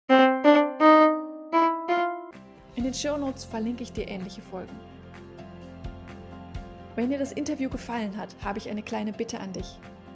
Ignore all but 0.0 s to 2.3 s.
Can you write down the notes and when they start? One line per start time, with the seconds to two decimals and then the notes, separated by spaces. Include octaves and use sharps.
0.10 C4
0.45 D4
0.81 D#4
1.53 E4
1.89 F4